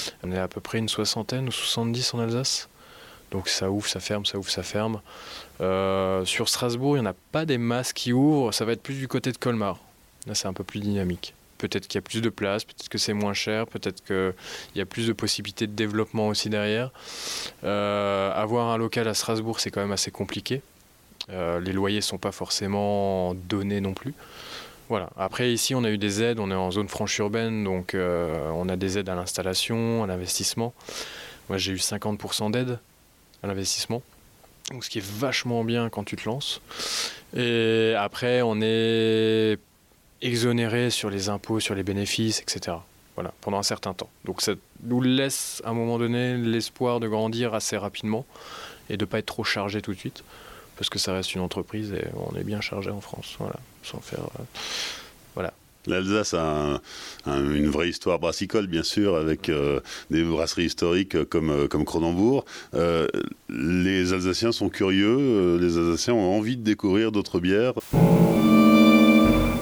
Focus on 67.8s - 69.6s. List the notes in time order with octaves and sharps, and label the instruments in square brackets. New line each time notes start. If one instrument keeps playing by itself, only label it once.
[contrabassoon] A1 [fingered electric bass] C3 E3 F3
[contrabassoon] D#2 [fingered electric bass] A3 [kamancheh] D5 D6
[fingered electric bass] F#1 B2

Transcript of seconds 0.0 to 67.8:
On est à peu près une soixantaine ou 70 en Alsace. Donc ça ouvre, ça ferme, ça ouvre, ça ferme. Euh, sur Strasbourg, il n'y en a pas des masses qui ouvrent. Ça va être plus du côté de Colmar. Là, c'est un peu plus dynamique. Peut-être qu'il y a plus de place, peut-être que c'est moins cher, peut-être qu'il y a plus de possibilités de développement aussi derrière. Euh, avoir un local à Strasbourg, c'est quand même assez compliqué. Euh, les loyers sont pas forcément donnés non plus. Voilà. Après, ici, on a eu des aides. On est en zone franche urbaine, donc on a des aides à l'installation, à l'investissement. Moi, j'ai eu 50% d'aide l'investissement. Donc, ce qui est vachement bien quand tu te lances. Et après, on est exonéré sur les impôts, sur les bénéfices, etc. Voilà, pendant un certain temps. Donc ça nous laisse à un moment donné l'espoir de grandir assez rapidement et de ne pas être trop chargé tout de suite. Parce que ça reste une entreprise et on est bien chargé en France, voilà, sans faire. euh, L'Alsace a un- un- une vraie histoire brassicole, bien sûr, avec euh, des brasseries historiques comme, euh, comme Cronenbourg. Euh, les Alsaciens sont curieux, euh, les Alsaciens ont envie de découvrir d'autres bières.